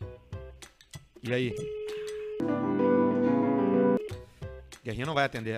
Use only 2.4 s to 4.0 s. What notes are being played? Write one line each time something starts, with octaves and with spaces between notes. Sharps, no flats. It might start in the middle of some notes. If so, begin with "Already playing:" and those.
Already playing: A2 D3 B3
D4
G3
B3
A2
B3
C#3
C#3
G3
B3